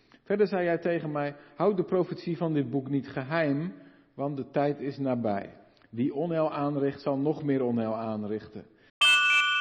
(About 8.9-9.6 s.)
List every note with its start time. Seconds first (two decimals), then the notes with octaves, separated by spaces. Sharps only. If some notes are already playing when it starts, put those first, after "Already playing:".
9.01 D6 F#6 E7 G7
9.30 D7
9.40 E7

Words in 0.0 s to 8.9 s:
Verder zei hij tegen mij, houd de profetie van dit boek niet geheim, want de tijd is nabij. Wie onheil aanricht, zal nog meer onheil aanrichten.